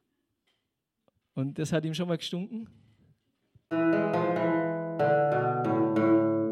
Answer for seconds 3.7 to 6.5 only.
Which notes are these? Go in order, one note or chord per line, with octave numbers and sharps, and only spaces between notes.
E3
G#3
F3
E3
D3
B2
A2
A2